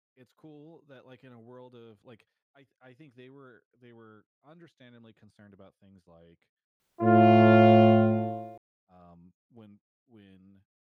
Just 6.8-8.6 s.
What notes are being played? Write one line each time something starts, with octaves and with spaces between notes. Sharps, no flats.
A2 F4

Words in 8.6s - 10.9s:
um when when